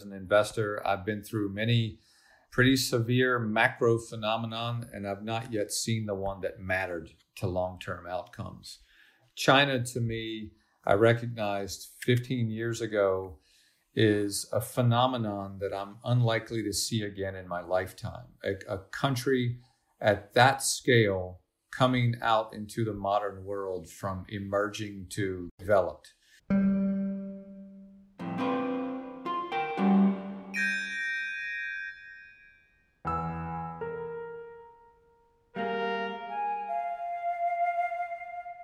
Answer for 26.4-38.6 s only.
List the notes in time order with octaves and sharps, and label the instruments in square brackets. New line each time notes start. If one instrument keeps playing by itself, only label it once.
[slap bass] G3
[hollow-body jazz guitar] F2 A2
C4 D4 F4 B4
F4
A#4 G5
G3 C#4 F#4
[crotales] G6 G#6 A#6 D7 D#7
[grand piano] E2 E6
A#4
[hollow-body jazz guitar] G3 A#3 G#4 [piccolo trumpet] A#4 [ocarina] F5
[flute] G#5
F5